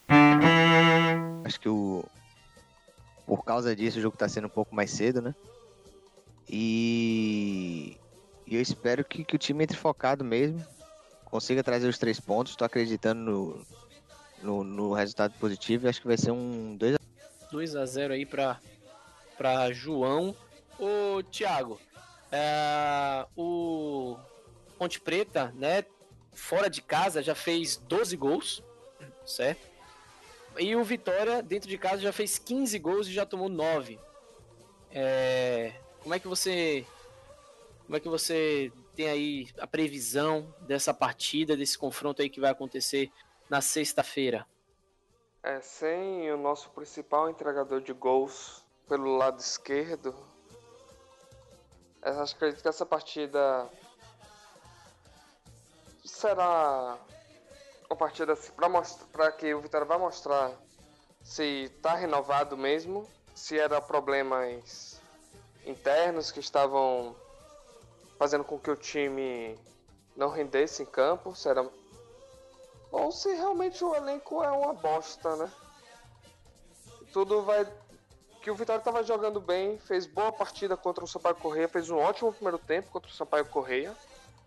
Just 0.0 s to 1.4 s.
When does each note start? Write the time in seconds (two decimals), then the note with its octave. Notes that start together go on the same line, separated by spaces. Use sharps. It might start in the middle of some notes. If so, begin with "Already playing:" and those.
0.09 D3
0.41 E3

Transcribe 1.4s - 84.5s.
Acho que o. Por causa disso, o jogo tá sendo um pouco mais cedo, né? E. E eu espero que, que o time entre focado mesmo. Consiga trazer os três pontos. Tô acreditando no, no, no resultado positivo. Acho que vai ser um 2 2 a 0 aí para para João. Ô, Thiago, é, o Ponte Preta, né, fora de casa já fez 12 gols, certo? E o Vitória, dentro de casa, já fez 15 gols e já tomou 9. É, como é que você como é que você tem aí a previsão dessa partida, desse confronto aí que vai acontecer na sexta-feira? É, sem o nosso principal entregador de gols, pelo lado esquerdo. Eu acredito que essa partida será uma partida assim, para que o Vitória vai mostrar se está renovado mesmo, se era problemas internos que estavam fazendo com que o time não rendesse em campo, ou se realmente o elenco é uma bosta, né? Tudo vai que o Vitória estava jogando bem, fez boa partida contra o Sampaio Correia, fez um ótimo primeiro tempo contra o Sampaio Correia.